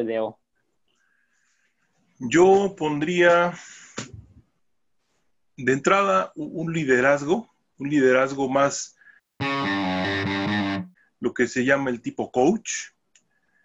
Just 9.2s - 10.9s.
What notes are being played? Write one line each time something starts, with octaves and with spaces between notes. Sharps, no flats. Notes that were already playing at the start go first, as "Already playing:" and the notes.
C#3
G2
F#2
G2
G2
G#2
G2